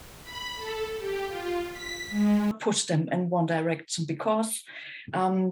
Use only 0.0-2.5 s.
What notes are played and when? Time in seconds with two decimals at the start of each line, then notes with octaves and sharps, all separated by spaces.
0.23 B5
0.55 A4
0.97 G4
1.27 F4
1.71 B6
2.10 G#3